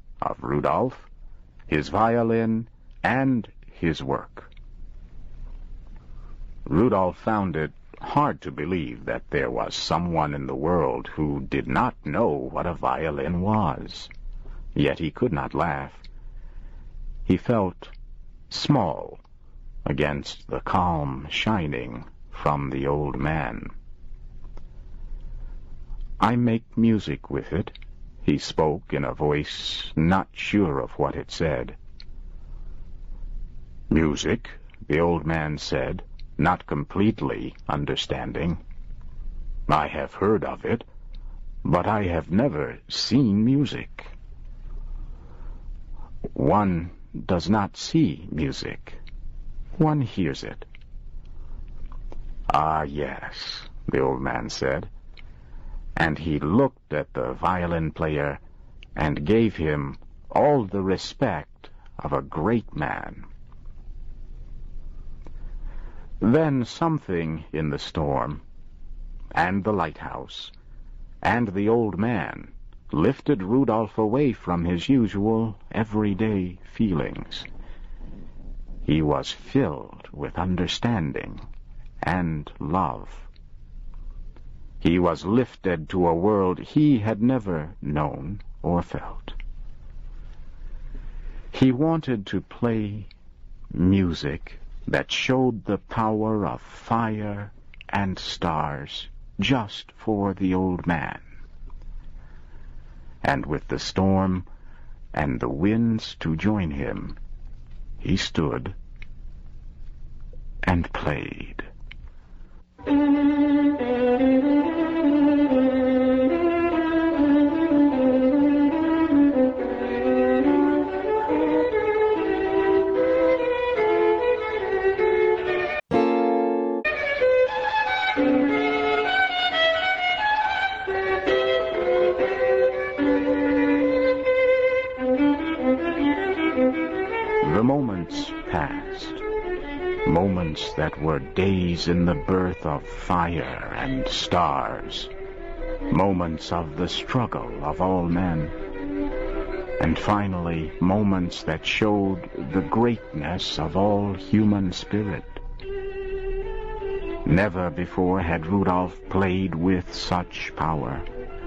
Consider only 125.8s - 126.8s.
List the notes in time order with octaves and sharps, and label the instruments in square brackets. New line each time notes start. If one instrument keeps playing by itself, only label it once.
[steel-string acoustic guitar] A#3 C#4 F4 A4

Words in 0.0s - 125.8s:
of Rudolph, his violin, and his work. Rudolph found it hard to believe that there was someone in the world who did not know what a violin was. Yet he could not laugh. He felt small against the calm shining from the old man. I make music with it, he spoke in a voice not sure of what it said. Music, the old man said, not completely understanding. I have heard of it, but I have never seen music. One does not see music. One hears it. Ah, yes, the old man said, and he looked at the violin player and gave him all the respect of a great man. Then something in the storm, and the lighthouse, and the old man lifted Rudolph away from his usual everyday feelings. He was filled with understanding and love. He was lifted to a world he had never known or felt. He wanted to play music that showed the power of fire and stars just for the old man and with the storm and the winds to join him, he stood and played.